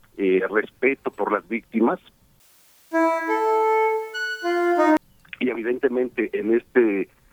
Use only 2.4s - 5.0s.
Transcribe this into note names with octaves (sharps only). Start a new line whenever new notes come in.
E4
A4
F#6
F4
D#4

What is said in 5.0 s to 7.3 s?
y evidentemente en este